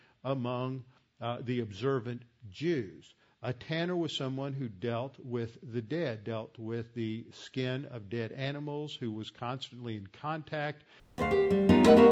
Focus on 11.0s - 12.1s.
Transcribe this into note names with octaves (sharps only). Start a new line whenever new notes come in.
D2 B4 C5 F5
G4
G3
G3 B3 C#4 D#4 F4
A3 A#4 B4 D#5 E5 F#5
B3 F#4 G4 A#4 E5 F5